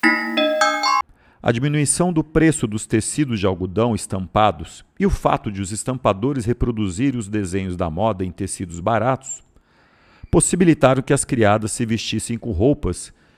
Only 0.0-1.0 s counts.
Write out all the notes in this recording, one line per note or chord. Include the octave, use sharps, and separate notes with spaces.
A#3 D#4 E4 A#6 B6
D4 D#5
G#5 D#6 E6 G6 G#6
G#5 C6 C#6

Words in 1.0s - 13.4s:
a diminuição do preço dos tecidos de algodão estampados e o fato de os estampadores reproduzirem os desenhos da moda em tecidos baratos possibilitaram que as criadas se vestissem com roupas